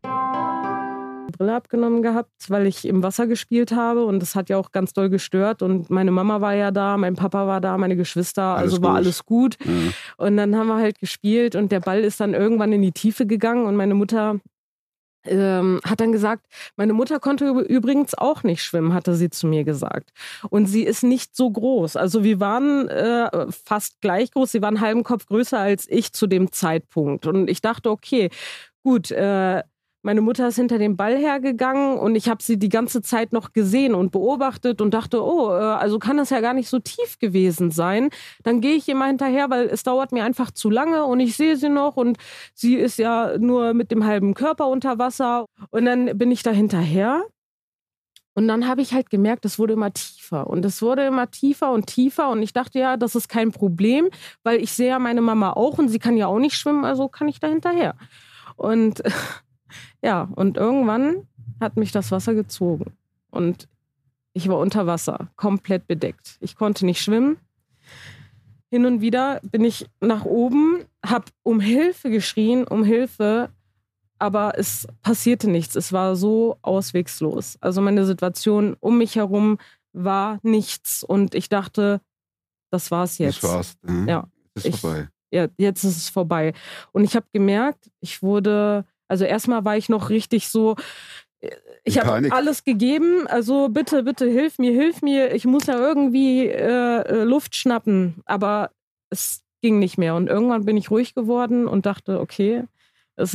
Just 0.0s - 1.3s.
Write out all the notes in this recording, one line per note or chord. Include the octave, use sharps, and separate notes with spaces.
C4
E4
G4